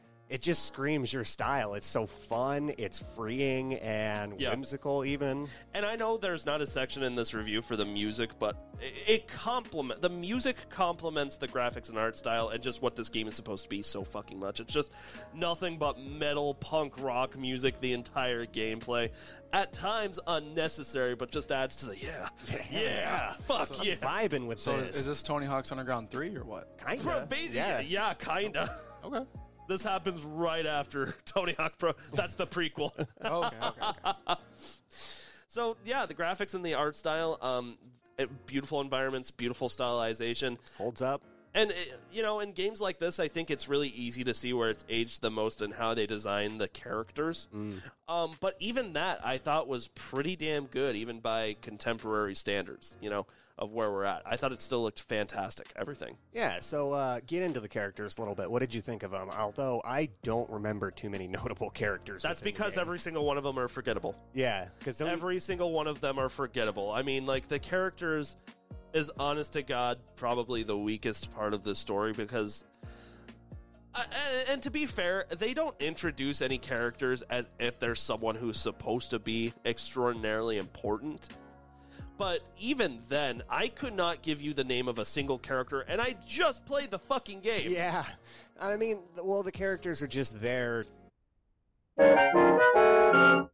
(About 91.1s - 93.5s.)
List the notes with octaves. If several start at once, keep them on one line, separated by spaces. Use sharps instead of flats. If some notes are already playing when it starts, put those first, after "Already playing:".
D3 D#3 F#3 G#3 D4 C#5
C#3 F5 G5 A#5
D3 D#3 F#3 C#4 F4
B4 D#5
G#3 A3 F#4 A4 F#5 G#5
D2 C3 F3 C#4 C#6 F6